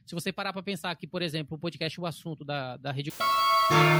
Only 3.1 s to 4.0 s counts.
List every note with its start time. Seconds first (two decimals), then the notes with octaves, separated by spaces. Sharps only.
3.21 E5 C#6 E6 F6
3.70 A#2 D#3 A3 F4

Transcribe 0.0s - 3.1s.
Se você parar para pensar que, por exemplo, o podcast O Assunto da, da Rede